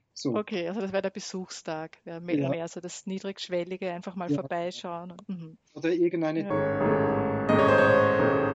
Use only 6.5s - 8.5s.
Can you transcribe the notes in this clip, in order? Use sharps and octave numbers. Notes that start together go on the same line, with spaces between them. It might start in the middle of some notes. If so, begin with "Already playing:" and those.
Already playing: A1 G#2 D#3 A3 C#5
A1 G#2 D#3 A3
A1 G#2 D#3 A3 D#5
C#5
C5
C#5
A1 G#2 D#3 A3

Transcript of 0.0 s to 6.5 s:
So. Okay, also das wäre der Besuchstag, wäre mehr, ja. mehr so das Niedrigschwellige, einfach mal ja. vorbeischauen. Mhm. Oder irgendeine ja.